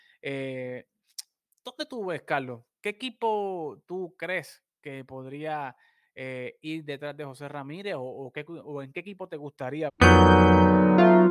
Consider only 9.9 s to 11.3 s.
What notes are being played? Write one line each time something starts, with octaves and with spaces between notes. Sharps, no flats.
F2 A#2 D3 F#3 B3 D#4 G6
A3 D#4 F4